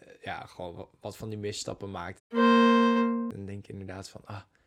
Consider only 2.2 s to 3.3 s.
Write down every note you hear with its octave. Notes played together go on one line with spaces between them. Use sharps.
A#3 C5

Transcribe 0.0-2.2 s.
ja, gewoon wa- wat van die misstappen maakt.